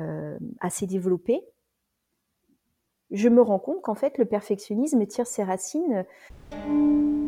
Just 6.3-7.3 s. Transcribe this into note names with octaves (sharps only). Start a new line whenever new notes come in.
D2 G#3 D4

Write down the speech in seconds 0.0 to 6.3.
assez développé je me rends compte qu'en fait, le perfectionnisme tire ses racines